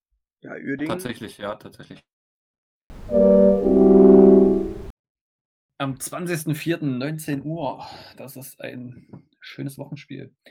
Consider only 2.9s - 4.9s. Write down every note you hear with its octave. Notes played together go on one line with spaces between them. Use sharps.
G3 A#3 B4 D5
G3 G#3 C4 E4 F#4 G4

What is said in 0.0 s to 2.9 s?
Ja, Uerding. Tatsächlich, ja, tatsächlich.